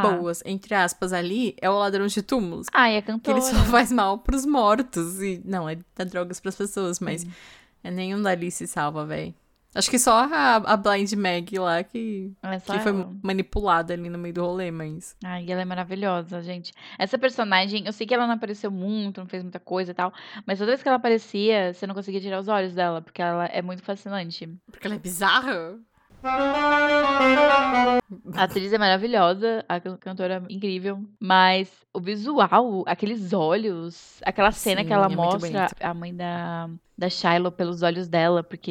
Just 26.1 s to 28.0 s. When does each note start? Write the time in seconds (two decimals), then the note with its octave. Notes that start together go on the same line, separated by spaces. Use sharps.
26.25 C4
26.37 C#4
26.54 D4
26.70 D4
26.86 D4
27.03 C#4
27.19 C4
27.35 D4
27.48 C#4
27.60 C4
27.72 B3
27.85 B3